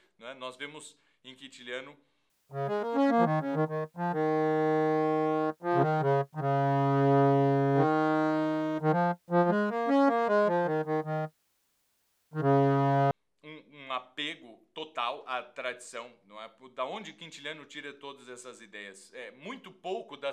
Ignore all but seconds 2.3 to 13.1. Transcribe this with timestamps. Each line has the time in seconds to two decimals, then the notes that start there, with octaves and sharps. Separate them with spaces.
2.52 C#3
2.67 G#3
2.81 A#3
2.95 C#4
3.10 A#3
3.19 F3
3.24 D#3
3.40 C#3
3.54 D#3
3.68 D#3
3.97 F3
4.12 D#3
5.62 F3
5.74 C#3
5.81 D#3
6.01 C#3
6.35 D#3
6.40 C#3
7.75 D#3
8.82 D#3
8.91 F3
9.30 F3
9.49 G#3
9.69 A#3
9.88 C#4
10.07 A#3
10.27 G#3
10.46 F3
10.65 D#3
10.86 D#3
11.04 D#3
12.34 D#3
12.41 C#3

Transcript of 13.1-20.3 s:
um, um, apego total à tradição, não é? Da onde Quintiliano tira todas essas ideias? É muito pouco da